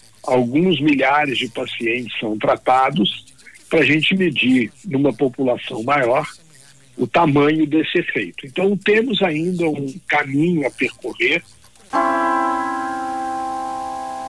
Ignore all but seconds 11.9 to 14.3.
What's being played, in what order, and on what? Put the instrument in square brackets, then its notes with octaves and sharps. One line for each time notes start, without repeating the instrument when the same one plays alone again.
[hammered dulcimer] C4 C#4 E4